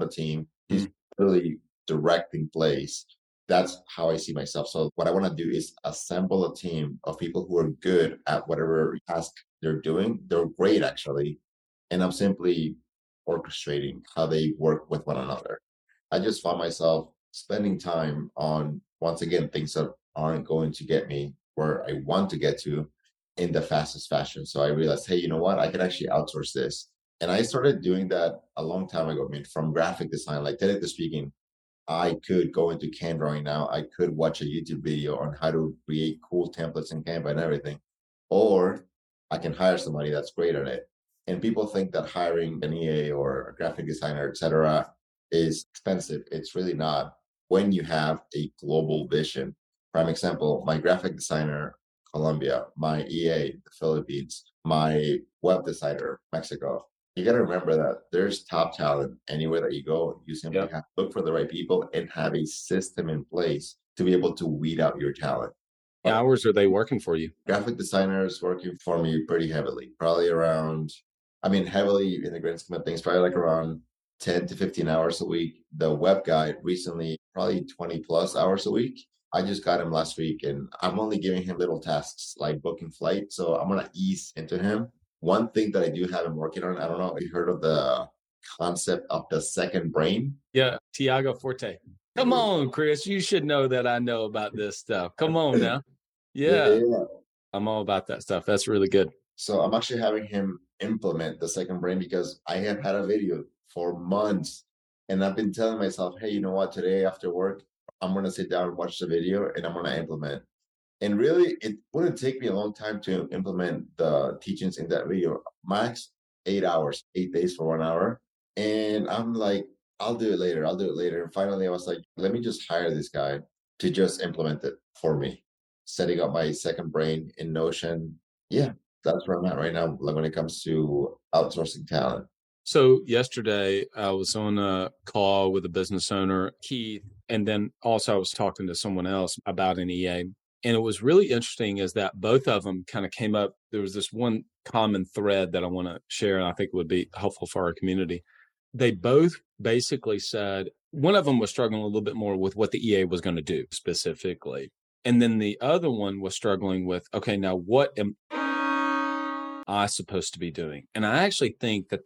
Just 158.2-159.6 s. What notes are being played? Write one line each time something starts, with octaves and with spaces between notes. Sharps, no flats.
C#4 D#4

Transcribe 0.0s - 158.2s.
the team. He's mm-hmm. really directing plays. That's how I see myself. So what I want to do is assemble a team of people who are good at whatever task they're doing. They're great actually. And I'm simply orchestrating how they work with one another. I just found myself spending time on, once again, things that aren't going to get me where I want to get to in the fastest fashion. So I realized, hey, you know what? I could actually outsource this. And I started doing that a long time ago. I mean, from graphic design, like technically speaking, I could go into Canva right now. I could watch a YouTube video on how to create cool templates in Canva and everything. Or I can hire somebody that's great at it. And people think that hiring an EA or a graphic designer, etc., is expensive. It's really not when you have a global vision. Prime example, my graphic designer, Colombia, my EA, the Philippines, my web designer, Mexico. You got to remember that there's top talent anywhere that you go. You simply yep. have to look for the right people and have a system in place to be able to weed out your talent. hours are they working for you? Graphic designers working for me pretty heavily, probably around I mean, heavily in the grand scheme of things, probably like around 10 to 15 hours a week. The web guy recently, probably 20 plus hours a week. I just got him last week and I'm only giving him little tasks like booking flight. So I'm going to ease into him. One thing that I do have him working on, I don't know if you heard of the concept of the second brain. Yeah, Tiago Forte. Come on, Chris. You should know that I know about this stuff. Come on now. Yeah. yeah. I'm all about that stuff. That's really good. So I'm actually having him implement the second brain because I have had a video for months and I've been telling myself, hey, you know what? Today after work, I'm going to sit down and watch the video and I'm going to implement. And really, it wouldn't take me a long time to implement the teachings in that video. Max eight hours, eight days for one hour. And I'm like, I'll do it later. I'll do it later. And finally, I was like, let me just hire this guy to just implement it for me, setting up my second brain in Notion. Yeah, that's where I'm at right now like when it comes to outsourcing talent. So yesterday I was on a call with a business owner, Keith, and then also I was talking to someone else about an EA. And it was really interesting is that both of them kind of came up. There was this one common thread that I want to share, and I think would be helpful for our community. They both basically said one of them was struggling a little bit more with what the EA was going to do specifically. And then the other one was struggling with, okay, now what am